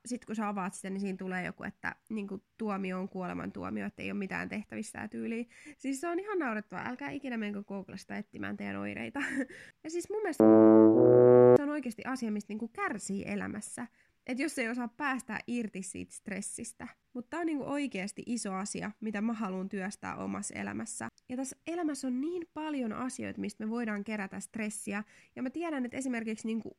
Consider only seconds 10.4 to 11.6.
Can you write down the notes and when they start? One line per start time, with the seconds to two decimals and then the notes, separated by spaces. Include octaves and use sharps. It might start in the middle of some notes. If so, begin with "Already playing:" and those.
Already playing: A2
10.95 B2